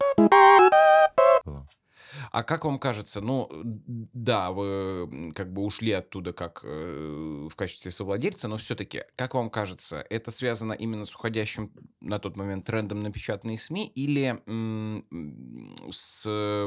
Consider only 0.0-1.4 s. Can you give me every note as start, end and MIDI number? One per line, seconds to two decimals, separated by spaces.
0.01 0.12 73
0.18 0.27 56
0.18 0.27 64
0.32 0.58 67
0.32 0.58 79
0.32 0.58 82
0.32 0.58 84
0.32 0.58 85
0.59 0.68 66
0.59 0.68 80
0.59 0.68 88
0.72 1.05 75
0.72 1.05 79
1.18 1.37 72
1.18 1.37 73
1.18 1.37 76